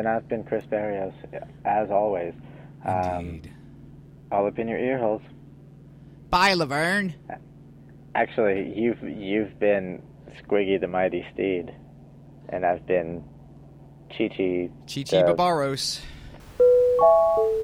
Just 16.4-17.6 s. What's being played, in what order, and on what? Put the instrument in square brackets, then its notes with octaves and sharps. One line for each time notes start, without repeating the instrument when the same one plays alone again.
[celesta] B4
E5 G#5 C#6
A4